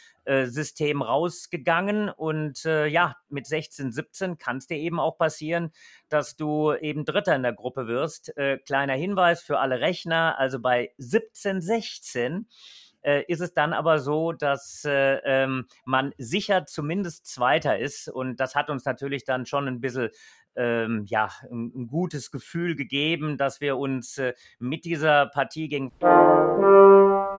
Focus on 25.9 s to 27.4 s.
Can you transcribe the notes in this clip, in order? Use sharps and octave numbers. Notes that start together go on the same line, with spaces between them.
F2 D#3 F3
G3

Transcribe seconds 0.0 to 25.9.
äh, System rausgegangen und äh, ja, mit 16, 17 kann es dir eben auch passieren, dass du eben Dritter in der Gruppe wirst. Äh, kleiner Hinweis für alle Rechner, also bei 17, 16 äh, ist es dann aber so, dass äh, ähm, man sicher zumindest Zweiter ist. Und das hat uns natürlich dann schon ein bisschen ähm, ja, ein, ein, gutes Gefühl gegeben, dass wir uns äh, mit dieser Partie gegen